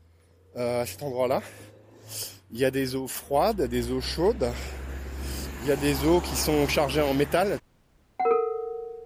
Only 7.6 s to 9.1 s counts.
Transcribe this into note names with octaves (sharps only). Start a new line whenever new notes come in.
F#5
A#4
A4